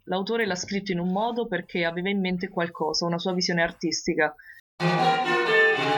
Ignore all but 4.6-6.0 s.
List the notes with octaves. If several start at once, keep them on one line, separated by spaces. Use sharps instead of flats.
D#2 G#2 E3
B3 A#4
A#3 F4 F#4
G#3 G4 A4
C3 G#3 F#4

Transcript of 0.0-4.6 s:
L'autore l'ha scritto in un modo perché aveva in mente qualcosa, una sua visione artistica.